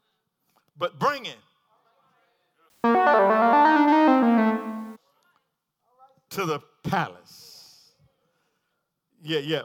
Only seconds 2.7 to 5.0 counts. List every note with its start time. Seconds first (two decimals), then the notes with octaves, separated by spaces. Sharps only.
2.84 A#3
2.95 F#4
3.07 D4
3.14 A3
3.19 G3
3.30 A3
3.42 A#3
3.53 D4
3.65 D#4
3.76 D4
3.87 D4
3.92 D#4
4.08 C4
4.22 A#3
4.38 A3